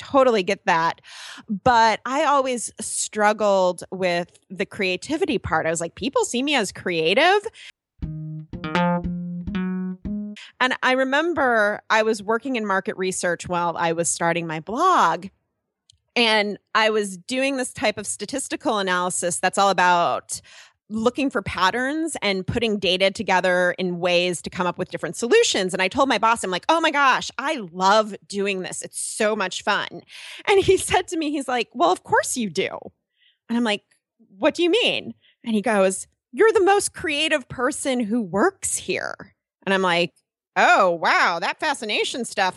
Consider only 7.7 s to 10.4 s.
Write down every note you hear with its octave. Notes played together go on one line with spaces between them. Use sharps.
D#3
F3
D#3
F3
F3
G#3
F#3
G#3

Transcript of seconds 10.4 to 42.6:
And I remember I was working in market research while I was starting my blog. And I was doing this type of statistical analysis that's all about looking for patterns and putting data together in ways to come up with different solutions. And I told my boss, I'm like, oh my gosh, I love doing this. It's so much fun. And he said to me, he's like, well, of course you do. And I'm like, what do you mean? And he goes, you're the most creative person who works here. And I'm like, oh, wow, that fascination stuff.